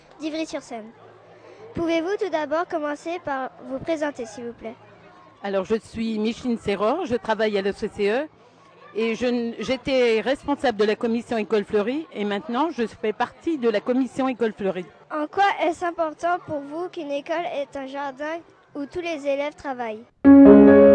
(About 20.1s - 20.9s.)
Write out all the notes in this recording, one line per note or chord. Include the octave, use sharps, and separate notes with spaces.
C#4
G#3
C#5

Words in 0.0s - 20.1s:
d'Ivry-sur-Seine. Pouvez-vous tout d'abord commencer par vous présenter, s'il vous plaît? Alors, je suis Micheline Serror, je travaille à l'OCCE et j'étais responsable de la commission École Fleurie et maintenant je fais partie de la commission École Fleurie. En quoi est-ce important pour vous qu'une école ait un jardin où tous les élèves travaillent?